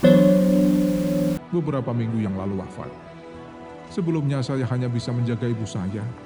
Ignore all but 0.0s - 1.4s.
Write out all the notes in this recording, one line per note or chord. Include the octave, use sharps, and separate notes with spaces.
E3 F#3 B3 D4 C5 C#5